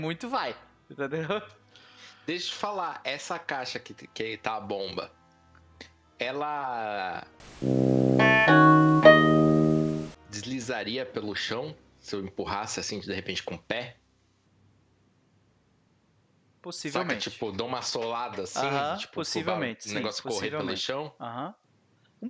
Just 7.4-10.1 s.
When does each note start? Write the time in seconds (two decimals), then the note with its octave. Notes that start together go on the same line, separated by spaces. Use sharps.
7.62 C2
8.19 A3
8.48 D#3 C#4 F#4
9.03 D#2 C#3 D#5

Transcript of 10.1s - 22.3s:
deslizaria pelo chão se eu empurrasse assim, de repente, com o pé? Saca, Possivelmente. tipo, dou uma solada assim, Aham, tipo, possivelmente, o sim, negócio correr pelo chão? Aham. Um